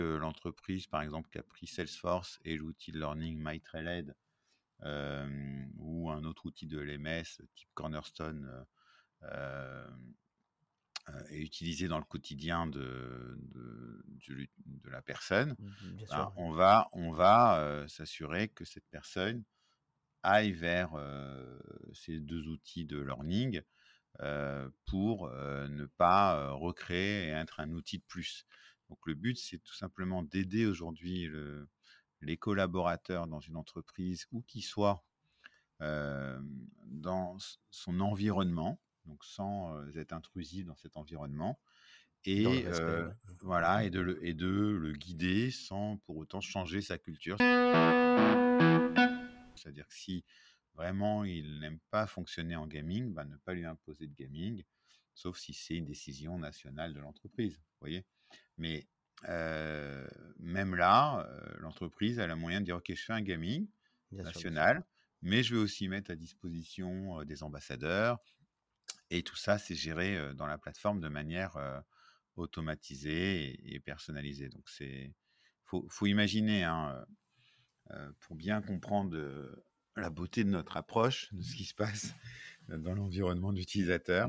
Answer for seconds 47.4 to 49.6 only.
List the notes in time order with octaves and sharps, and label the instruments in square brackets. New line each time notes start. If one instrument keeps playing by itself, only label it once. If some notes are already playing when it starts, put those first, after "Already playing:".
Already playing: [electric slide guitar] B3
E3
A2
E3
B3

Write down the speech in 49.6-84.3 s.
C'est-à-dire que si vraiment il n'aime pas fonctionner en gaming, bah, ne pas lui imposer de gaming, sauf si c'est une décision nationale de l'entreprise, vous voyez. Mais même là, l'entreprise a la moyen de dire, OK, je fais un gaming national, mais je vais aussi mettre à disposition des ambassadeurs. Et tout ça, c'est géré dans la plateforme de manière automatisée et, personnalisée. Donc, c'est faut, faut imaginer, hein, pour bien comprendre la beauté de notre approche, de ce qui se passe dans l'environnement d'utilisateur.